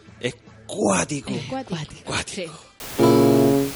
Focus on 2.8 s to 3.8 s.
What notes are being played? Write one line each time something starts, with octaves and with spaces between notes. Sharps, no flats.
A#2 C#3 E4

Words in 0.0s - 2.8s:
es cuático. Es cuático. Cuático. Sí.